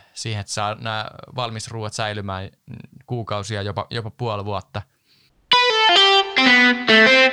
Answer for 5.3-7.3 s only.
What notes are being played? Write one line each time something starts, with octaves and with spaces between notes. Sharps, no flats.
B4
A4
F4
G4
C4
B3
A3
C4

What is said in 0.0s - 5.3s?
Siihen, että saa nämä valmisruuat säilymään kuukausia, jopa, jopa puoli vuotta,